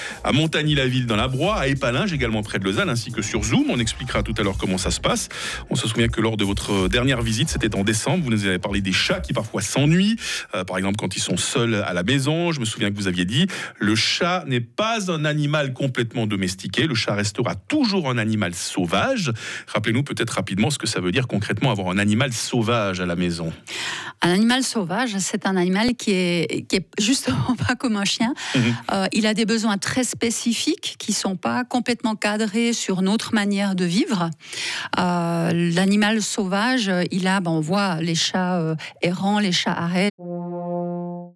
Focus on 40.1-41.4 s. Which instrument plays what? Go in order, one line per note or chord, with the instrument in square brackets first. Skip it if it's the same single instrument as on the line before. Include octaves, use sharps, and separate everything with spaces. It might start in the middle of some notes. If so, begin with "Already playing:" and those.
[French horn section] F3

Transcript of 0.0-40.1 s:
à Montagny-la-Ville dans la Broye, à Épalinges également près de Lausanne, ainsi que sur Zoom. On expliquera tout à l'heure comment ça se passe. On se souvient que lors de votre dernière visite, c'était en décembre, vous nous avez parlé des chats qui parfois s'ennuient, euh, par exemple quand ils sont seuls à la maison. Me souviens que vous aviez dit, le chat n'est pas un animal complètement domestiqué, le chat restera toujours un animal sauvage. Rappelez-nous peut-être rapidement ce que ça veut dire concrètement avoir un animal sauvage à la maison. Un animal sauvage, c'est un animal qui est, qui est justement pas comme un chien. Mhm. Euh, il a des besoins très spécifiques qui sont pas complètement cadrés sur notre manière de vivre. Euh, L'animal sauvage, il a, ben, on voit les chats euh, errants, les chats arrêts,